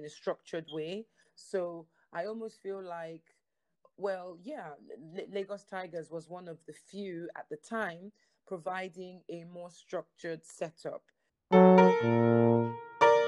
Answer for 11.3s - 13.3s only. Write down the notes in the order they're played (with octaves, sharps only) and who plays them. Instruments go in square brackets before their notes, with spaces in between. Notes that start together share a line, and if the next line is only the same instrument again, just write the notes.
[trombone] F#3 [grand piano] A4
[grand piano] A#4
[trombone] A#2
[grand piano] A#4 D5